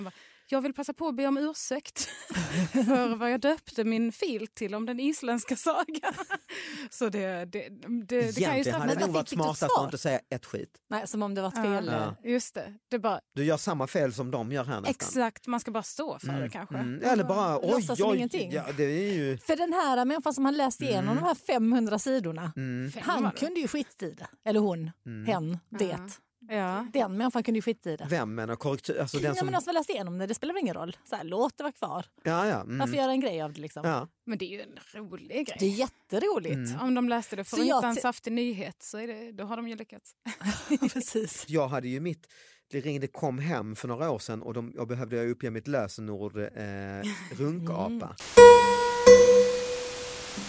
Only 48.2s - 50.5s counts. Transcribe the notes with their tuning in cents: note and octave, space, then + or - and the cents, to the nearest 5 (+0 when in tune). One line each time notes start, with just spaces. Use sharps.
B4 -45
B4 +0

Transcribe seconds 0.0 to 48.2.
bara, Jag vill passa på att be om ursäkt för vad jag döpte min fil till om den isländska sagan. Så det, det, det, det kan ju Egentligen straffa hade det nog varit smartast att inte säga ett skit. Nej, som om det var ett fel. Ja. Just det, det bara, Du gör samma fel som de gör här nästan. exakt, man ska bara stå för det kanske. Mm. Eller bara oj, oj, ingenting. ja, det är ju... För den här människan som har läst igenom Mm. de här 500 sidorna, var han kunde ju skitit i det. Eller hon, Mm. hen, det. Ja. Den människan kunde ju skita i det. Vem menar korrektur? Alltså den Ja, som... men de som har läst igenom det, det spelar väl ingen roll. Så här, låt det vara kvar. Ja, ja. Mm. Varför göra en grej av det liksom? ja. Men det är ju en rolig grej. Det är jätteroligt. Mm. Om de läste det för att hitta en saftig nyhet så är det, då har de ju lyckats. Precis. Jag hade ju mitt, det ringde kom hem för några år sedan och de, jag behövde uppge mitt lösenord eh, runkapa.